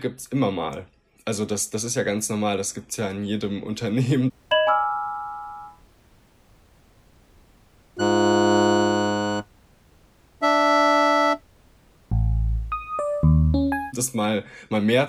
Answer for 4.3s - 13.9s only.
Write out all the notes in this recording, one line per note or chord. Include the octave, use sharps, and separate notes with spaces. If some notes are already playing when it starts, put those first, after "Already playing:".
D5 D#5 B5 G#6 E7 F#7
G#5 B5 D6 E6 F6
G#2 F4 F#6
D4 E5
A1
D#6
D5
D#2
C#4
G#5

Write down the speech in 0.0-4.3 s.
gibt's immer mal also das, das ist ja ganz normal, das gibt's ja in jedem Unternehmen,